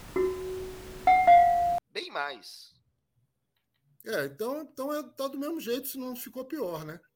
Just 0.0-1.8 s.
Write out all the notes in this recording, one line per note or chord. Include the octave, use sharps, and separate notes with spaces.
F#4
F#5
F5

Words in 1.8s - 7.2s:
Bem mais. É, então, então é, tá do mesmo jeito, se não ficou pior, né?